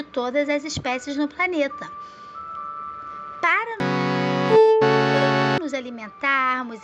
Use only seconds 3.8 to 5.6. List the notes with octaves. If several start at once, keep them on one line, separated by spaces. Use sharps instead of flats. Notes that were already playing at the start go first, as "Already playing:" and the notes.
Already playing: C#3 F#3 B3
A4
C#3 A3 F#4
C#5